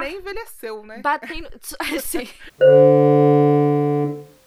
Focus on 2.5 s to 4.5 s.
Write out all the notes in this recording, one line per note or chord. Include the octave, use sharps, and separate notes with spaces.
D3 C5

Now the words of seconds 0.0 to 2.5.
nem envelheceu, né? Batendo. Sim.